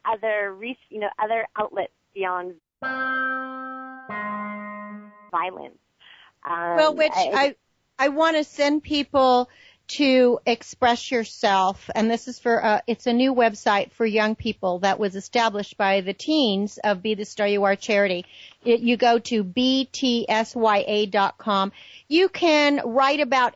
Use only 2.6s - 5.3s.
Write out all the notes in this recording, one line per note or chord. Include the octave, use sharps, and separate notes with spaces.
C4
G#3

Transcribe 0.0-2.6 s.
other, re- you know, other outlets beyond